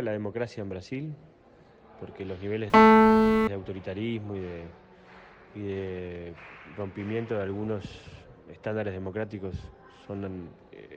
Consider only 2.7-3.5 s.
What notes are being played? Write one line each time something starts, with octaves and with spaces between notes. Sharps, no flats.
A3